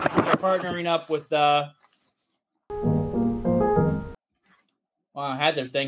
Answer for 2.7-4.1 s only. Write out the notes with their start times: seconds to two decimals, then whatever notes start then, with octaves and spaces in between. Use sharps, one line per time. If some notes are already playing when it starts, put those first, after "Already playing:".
Already playing: G#4
2.82 G2 D#3 G3 A#3
3.13 A#2 G3 A#3
3.44 G#2 F3 A#3 C5
3.61 G#4
3.76 F2 D#3 G#3 A#4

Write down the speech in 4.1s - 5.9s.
Well, I had their thing.